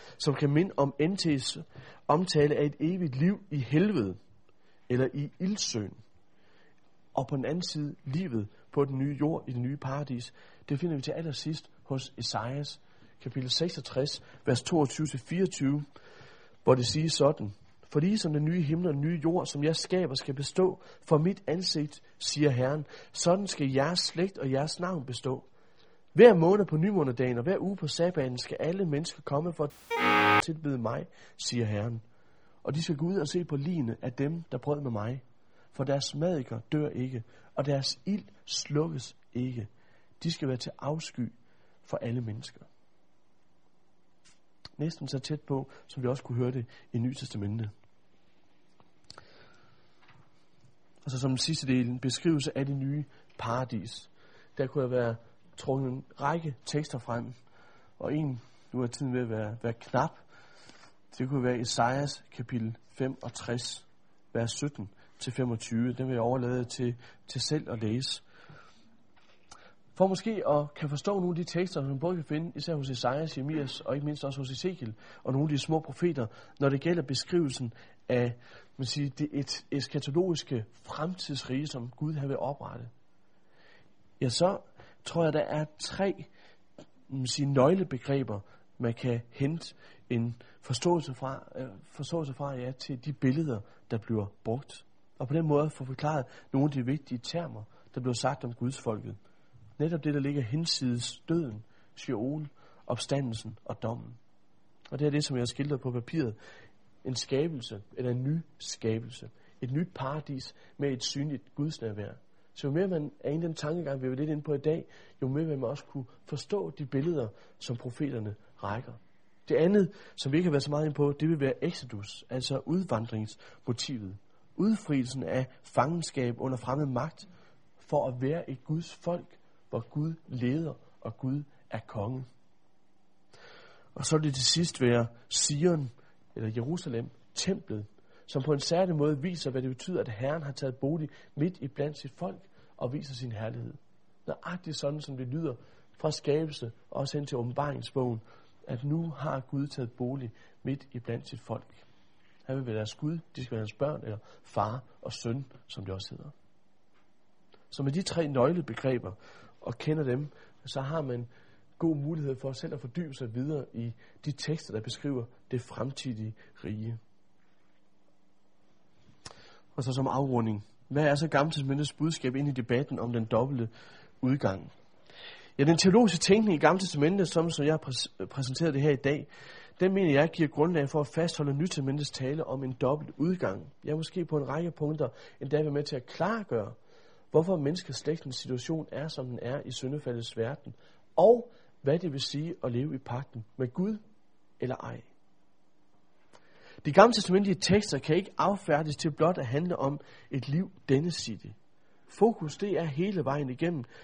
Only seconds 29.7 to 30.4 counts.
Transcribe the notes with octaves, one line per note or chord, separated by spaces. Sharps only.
A#4
G#2 F#3 B3 D#4 G#4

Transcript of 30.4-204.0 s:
tilbede mig, siger Herren. Og de skal gå ud og se på lignende af dem, der brød med mig. For deres madiker dør ikke, og deres ild slukkes ikke. De skal være til afsky for alle mennesker. Næsten så tæt på, som vi også kunne høre det i Nye Testamentet. Og så som den sidste del, en beskrivelse af det nye paradis. Der kunne jeg være trukket en række tekster frem, og en, nu er tiden ved at være, være knap, det kunne være Esajas kapitel 65, vers 17 til 25. Den vil jeg overlade til, til selv at læse. For måske at kan forstå nogle af de tekster, som man både kan finde, især hos Esajas, Jeremias og ikke mindst også hos Ezekiel, og nogle af de små profeter, når det gælder beskrivelsen af man siger, det et eskatologiske fremtidsrige, som Gud har vil oprette. Ja, så tror jeg, der er tre man siger, nøglebegreber, man kan hente en forståelse fra, øh, forståelse fra ja, til de billeder, der bliver brugt. Og på den måde få forklaret nogle af de vigtige termer, der bliver sagt om Guds folket. Netop det, der ligger hensides døden, Sheol, opstandelsen og dommen. Og det er det, som jeg har på papiret. En skabelse, eller en ny skabelse. Et nyt paradis med et synligt gudsnærvær. Så jo mere man er i den tankegang, vi er lidt inde på i dag, jo mere vil man også kunne forstå de billeder, som profeterne rækker. Det andet, som vi ikke har været så meget ind på, det vil være exodus, altså udvandringsmotivet. Udfrielsen af fangenskab under fremmed magt, for at være et Guds folk, hvor Gud leder og Gud er konge. Og så vil det til sidst være Sion, eller Jerusalem, templet, som på en særlig måde viser, hvad det betyder, at Herren har taget bolig midt i blandt sit folk og viser sin herlighed. Nøjagtigt sådan, som det lyder fra skabelse, også hen til åbenbaringsbogen, at nu har Gud taget bolig midt i blandt sit folk. Han vil være deres Gud, de skal være hans børn, eller far og søn, som det også hedder. Så med de tre nøglebegreber, og kender dem, så har man god mulighed for selv at fordybe sig videre i de tekster, der beskriver det fremtidige rige. Og så som afrunding. Hvad er så gammeltidsmændets budskab ind i debatten om den dobbelte udgang? Ja, den teologiske tænkning i gammeltidsmændet, som, som jeg har præs- præsenteret det her i dag, den mener jeg giver grundlag for at fastholde Nytestamentets tale om en dobbelt udgang. Jeg er måske på en række punkter endda vil med til at klargøre, hvorfor menneskeslægtens situation er, som den er i syndefaldets verden, og hvad det vil sige at leve i pakten med Gud eller ej. De gamle testamentlige tekster kan ikke affærdes til blot at handle om et liv denne side. Fokus det er hele vejen igennem,